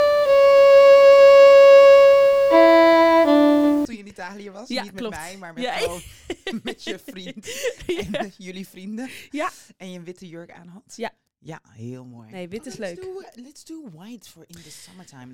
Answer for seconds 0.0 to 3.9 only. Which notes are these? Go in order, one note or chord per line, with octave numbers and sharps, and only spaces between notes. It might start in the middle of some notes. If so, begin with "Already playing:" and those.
Already playing: D5
C#5
E4
D4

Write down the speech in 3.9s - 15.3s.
toen je in Italië was? Ja, niet klopt. met mij, maar met, Ja. gewoon met je vriend en Ja. jullie vrienden. Ja. En je een witte jurk aan had. Ja. Ja, heel mooi. Nee, wit is let's leuk. Do, let's do white for in the summertime.